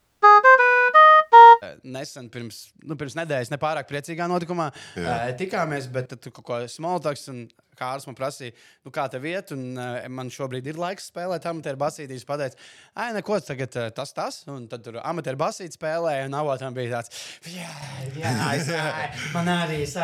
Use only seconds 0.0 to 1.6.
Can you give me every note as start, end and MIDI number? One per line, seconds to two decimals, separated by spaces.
0.23 0.38 68
0.44 0.54 72
0.59 0.88 71
0.94 1.20 75
1.33 1.53 70